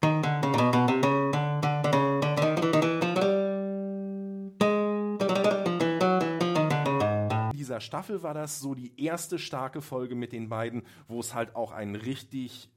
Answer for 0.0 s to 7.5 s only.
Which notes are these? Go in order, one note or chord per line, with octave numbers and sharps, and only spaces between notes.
D#3
D3
C#3
A#2
B2
B2
C3
C#3
D3
D3
D3
C#3
D3
D3
D#3
F3
E3
D#3
E3
F3
F#3
G3
G#3
G3
F#3
G3
G#3
G3
F3
E3
F#3
E3
F3
D#3
D3
C#3
G#2
A2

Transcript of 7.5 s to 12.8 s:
dieser Staffel war das so die erste starke Folge mit den beiden, wo es halt auch einen richtig,